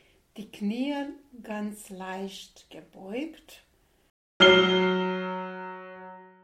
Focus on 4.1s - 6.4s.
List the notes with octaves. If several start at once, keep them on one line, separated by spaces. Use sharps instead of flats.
F#3 F6 C7 G7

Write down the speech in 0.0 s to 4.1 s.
Die Knie ganz leicht gebeugt,